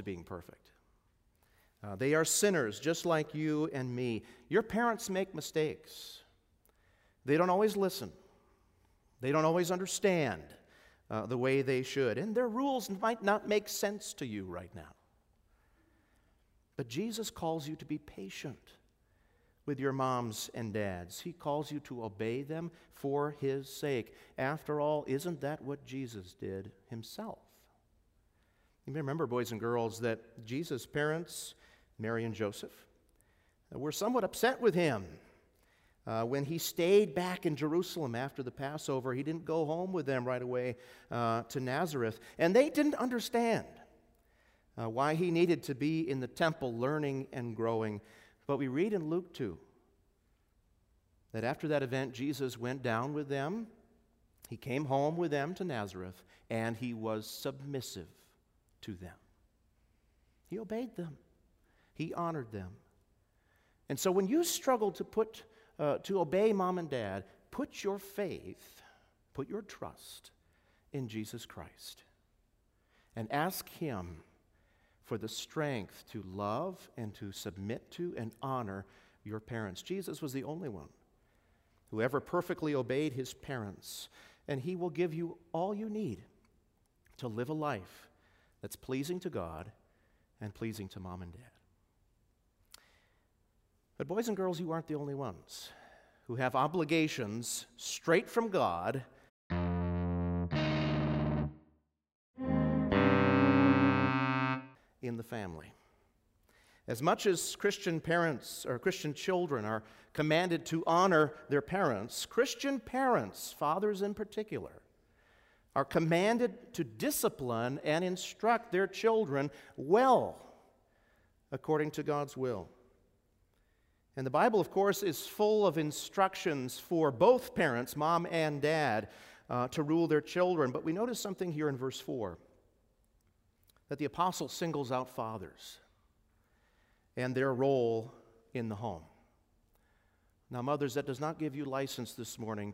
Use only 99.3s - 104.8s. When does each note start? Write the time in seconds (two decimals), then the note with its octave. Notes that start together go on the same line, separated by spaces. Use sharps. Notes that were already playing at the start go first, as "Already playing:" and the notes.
99.51 F2
100.52 D2 D#4
102.40 D#2 G#3 C4
102.92 G2 C3 C#4